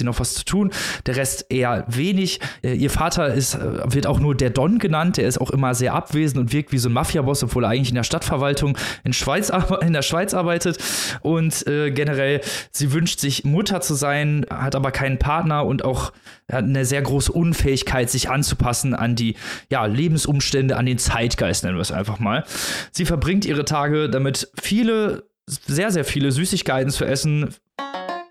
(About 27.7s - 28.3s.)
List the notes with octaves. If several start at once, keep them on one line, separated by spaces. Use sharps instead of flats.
C#4
F#3
F4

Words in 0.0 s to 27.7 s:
noch was zu tun, der Rest eher wenig. Äh, ihr Vater ist, äh, wird auch nur der Don genannt, der ist auch immer sehr abwesend und wirkt wie so ein Mafiaboss, obwohl er eigentlich in der Stadtverwaltung in, Schweiz, in der Schweiz arbeitet. Und äh, generell, sie wünscht wünscht sich Mutter zu sein, hat aber keinen Partner und auch eine sehr große Unfähigkeit, sich anzupassen an die ja, Lebensumstände, an den Zeitgeist, nennen wir es einfach mal. Sie verbringt ihre Tage damit, viele, sehr, sehr viele Süßigkeiten zu essen,